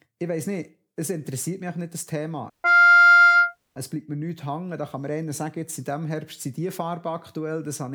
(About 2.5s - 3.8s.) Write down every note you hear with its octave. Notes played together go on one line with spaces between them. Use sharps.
F5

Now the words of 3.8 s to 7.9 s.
Es bleibt mir nichts hängen. Da kann man einer sagen, jetzt in diesem Herbst sind die Farbe aktuell, das habe